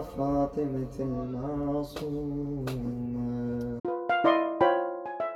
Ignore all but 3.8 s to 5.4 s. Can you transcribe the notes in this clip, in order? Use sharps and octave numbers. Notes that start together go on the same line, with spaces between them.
F4 B4
F5
E4 D5 D#5 C6
F4 C5 C#5 G5 B5
G#5
E5